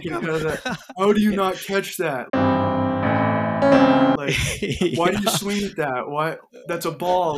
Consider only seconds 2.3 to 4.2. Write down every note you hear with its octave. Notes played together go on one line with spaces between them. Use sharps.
G#1 G2 E3 C4
A1 A2 E3
C#4
C#2 C#3 E3 C4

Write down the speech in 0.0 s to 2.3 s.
That. How do you not catch that?